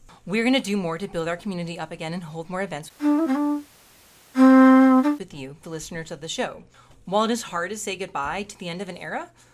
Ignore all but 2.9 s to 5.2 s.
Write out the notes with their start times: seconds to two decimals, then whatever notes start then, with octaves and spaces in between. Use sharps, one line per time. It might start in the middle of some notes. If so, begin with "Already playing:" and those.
3.01 D4
3.18 E4
3.27 C4
3.35 D4
4.36 C4
5.03 D4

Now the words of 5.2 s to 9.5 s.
with you, the listeners of the show. While it is hard to say goodbye to the end of an era,